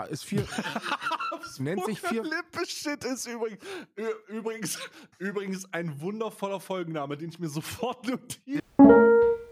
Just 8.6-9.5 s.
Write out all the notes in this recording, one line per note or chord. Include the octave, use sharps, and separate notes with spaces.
C#4
A3
A#4